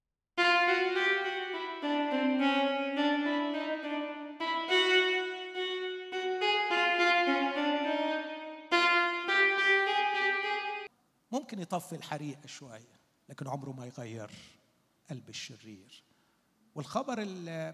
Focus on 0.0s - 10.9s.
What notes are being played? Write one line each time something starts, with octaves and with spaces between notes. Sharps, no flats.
F4
F#4
G4
F#4
E4
D4
C4
C#4
D4
E4
D#4
D4
E4
F#4
F#4
F#4
G#4
F4
F4
C#4
D4
D#4
F4
G4
G4
G#4
G4
G#4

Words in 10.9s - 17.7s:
ممكن يطفي الحريقه شوية لكن عمره ما يغير قلب الشرير. والخبر اللي